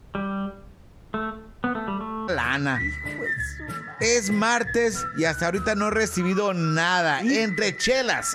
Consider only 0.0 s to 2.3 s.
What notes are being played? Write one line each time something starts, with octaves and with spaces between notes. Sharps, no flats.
G3
A3
B3
A3
G3
A3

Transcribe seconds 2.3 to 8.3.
lana. Es martes y hasta ahorita no he recibido nada. Entre chelas,